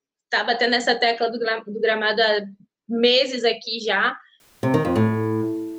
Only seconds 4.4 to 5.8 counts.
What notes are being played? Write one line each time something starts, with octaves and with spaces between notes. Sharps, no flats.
C3
D#3
F2
A2